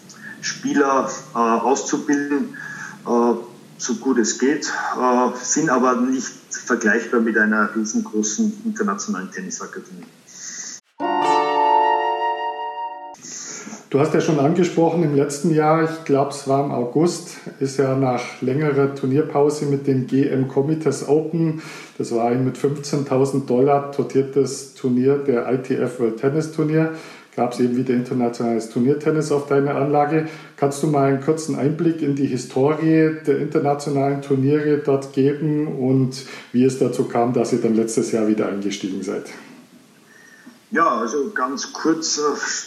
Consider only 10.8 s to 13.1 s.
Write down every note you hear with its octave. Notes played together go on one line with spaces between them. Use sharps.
D4 F4 F#4 A#5
A4 D5